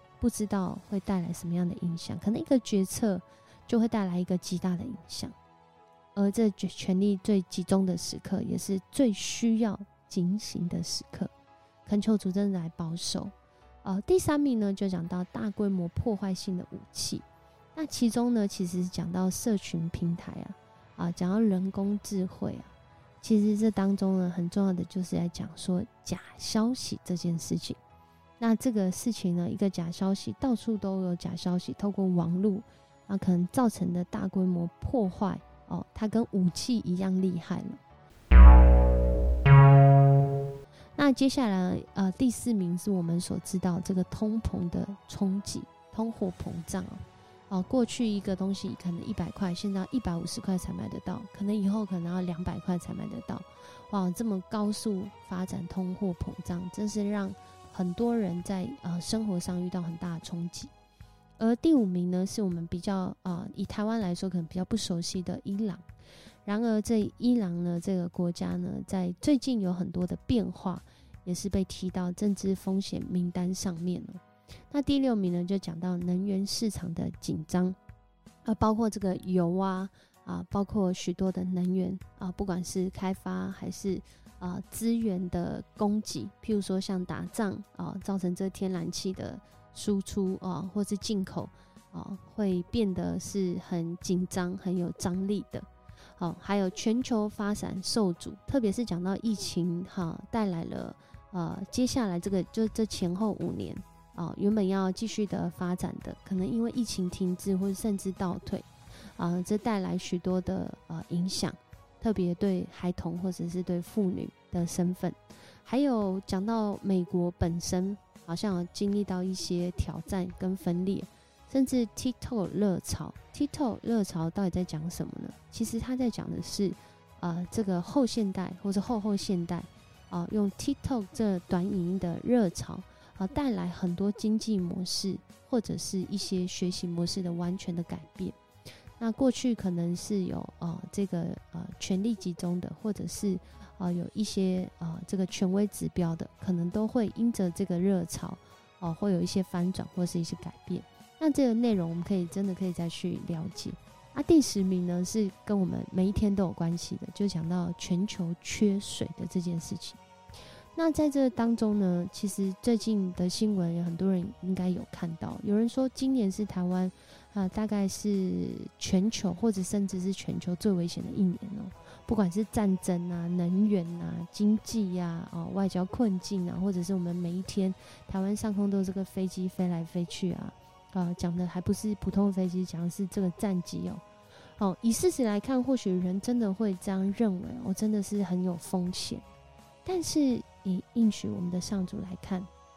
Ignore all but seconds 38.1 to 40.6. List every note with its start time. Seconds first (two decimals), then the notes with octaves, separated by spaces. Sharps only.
38.31 B1
39.46 C#3